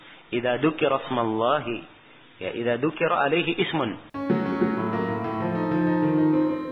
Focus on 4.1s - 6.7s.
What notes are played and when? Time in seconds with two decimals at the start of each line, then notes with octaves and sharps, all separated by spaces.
4.14 C#4
4.30 F#3
4.46 C#4
4.61 F#3
4.77 A2
4.93 A#3
5.08 A2
5.24 A2
5.40 F3
5.55 D#4
5.71 F3
5.87 D#4
6.02 D#3
6.18 D#4
6.33 C4
6.49 C4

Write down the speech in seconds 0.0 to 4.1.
Idza dzukira rasmallahi ya idza dzukira alaihi ismun